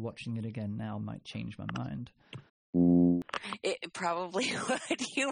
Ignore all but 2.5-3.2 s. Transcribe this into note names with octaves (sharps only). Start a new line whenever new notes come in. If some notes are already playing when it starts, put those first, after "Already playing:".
F2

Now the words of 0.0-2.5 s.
watching it again now might change my mind.